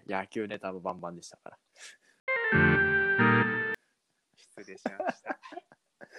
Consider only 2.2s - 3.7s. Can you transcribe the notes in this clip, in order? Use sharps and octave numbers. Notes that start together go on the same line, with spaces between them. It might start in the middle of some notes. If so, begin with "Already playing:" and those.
C5
A#4
A4
F2 D3 A3 G4
A#2 G3 A#3 D#4 A4